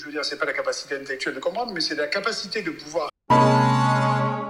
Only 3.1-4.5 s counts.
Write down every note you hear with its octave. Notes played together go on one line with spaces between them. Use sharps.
C3 G#3 A#3 C#4 D#5 A5 B5